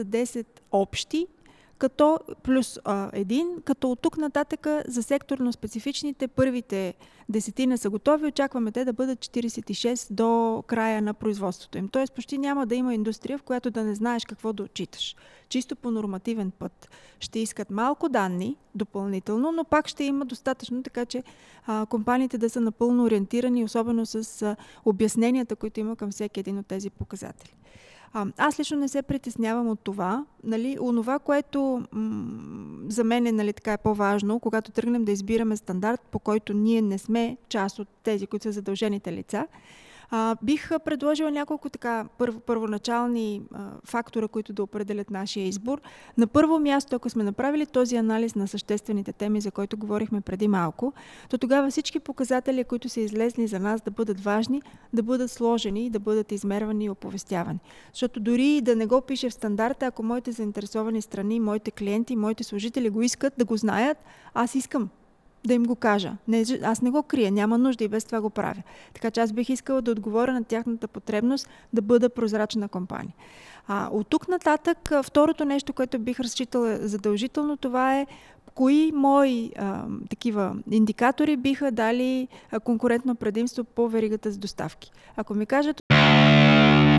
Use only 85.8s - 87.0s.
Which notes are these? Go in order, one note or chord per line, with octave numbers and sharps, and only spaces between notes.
D2